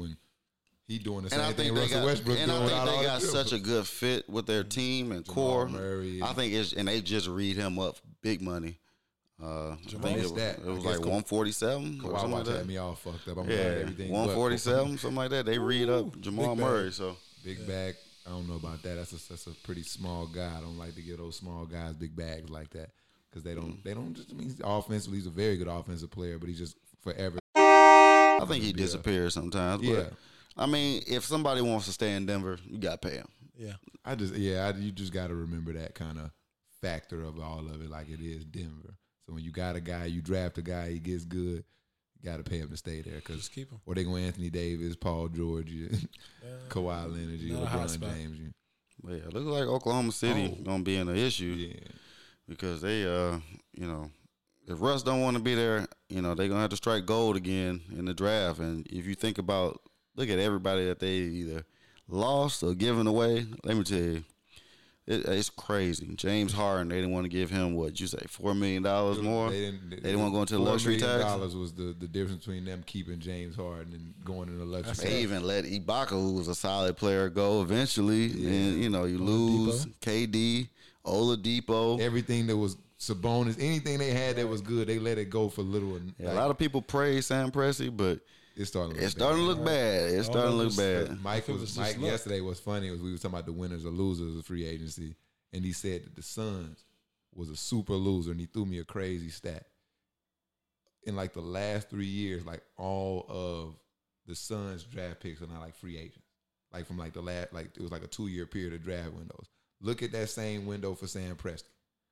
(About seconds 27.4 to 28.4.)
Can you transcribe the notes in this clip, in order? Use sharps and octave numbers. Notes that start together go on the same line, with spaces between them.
D#4 G4